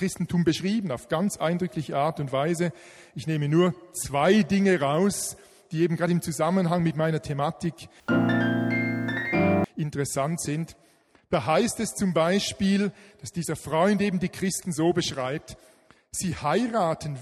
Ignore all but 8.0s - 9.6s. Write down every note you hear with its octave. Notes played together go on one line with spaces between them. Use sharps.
A#2 F3 C4 E4 F6
A6
G6
C7
A6
A#6
C7
G2 D3 F3 A3 E4 D7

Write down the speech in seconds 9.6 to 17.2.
interessant sind. Da heißt es zum Beispiel, dass dieser Freund eben die Christen so beschreibt, sie heiraten